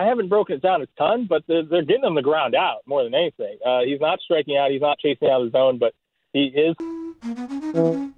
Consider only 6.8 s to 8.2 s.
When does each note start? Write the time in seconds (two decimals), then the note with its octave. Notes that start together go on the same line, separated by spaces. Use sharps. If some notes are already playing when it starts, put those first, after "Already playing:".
Already playing: E4
7.23 A#3
7.36 B3
7.49 C#4
7.61 D#4
7.75 E3 C#4
7.84 B3
7.91 C#4